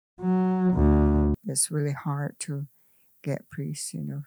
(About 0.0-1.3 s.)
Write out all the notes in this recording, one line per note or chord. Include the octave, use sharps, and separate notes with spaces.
F#3
D2